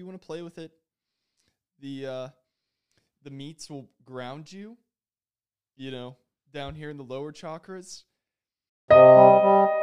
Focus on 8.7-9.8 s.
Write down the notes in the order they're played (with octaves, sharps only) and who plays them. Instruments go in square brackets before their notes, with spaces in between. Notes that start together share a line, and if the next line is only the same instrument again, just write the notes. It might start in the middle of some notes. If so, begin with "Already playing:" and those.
[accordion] C3 [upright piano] D#5
[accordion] G3
G3